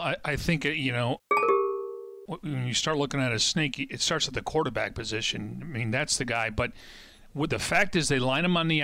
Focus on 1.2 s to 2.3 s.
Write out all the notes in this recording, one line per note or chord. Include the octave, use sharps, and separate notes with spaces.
G#4
A5
A#4
G4